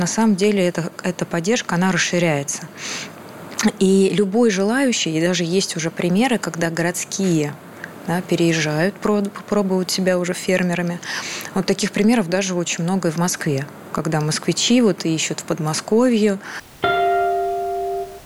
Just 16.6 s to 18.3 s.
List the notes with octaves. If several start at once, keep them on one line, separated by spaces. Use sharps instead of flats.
G4 D#5 F5 F6